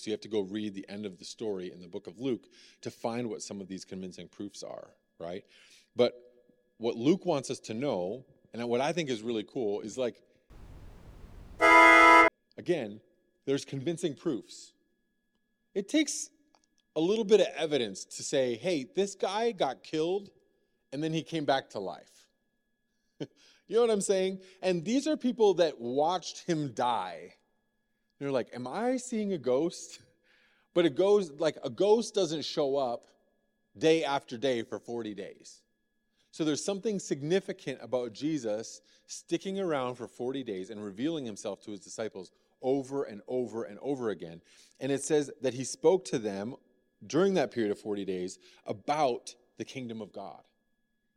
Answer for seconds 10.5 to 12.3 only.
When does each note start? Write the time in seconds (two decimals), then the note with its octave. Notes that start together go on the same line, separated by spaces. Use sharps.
11.61 E4 G#4 A4 B4 E5 F5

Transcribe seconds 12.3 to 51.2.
again, there's convincing proofs. It takes a little bit of evidence to say, hey, this guy got killed and then he came back to life. You know what I'm saying? And these are people that watched him die. They're like, Am I seeing a ghost? But a ghost, like a ghost doesn't show up day after day for 40 days. So there's something significant about Jesus sticking around for 40 days and revealing himself to his disciples over and over and over again. And it says that he spoke to them during that period of 40 days about the kingdom of God.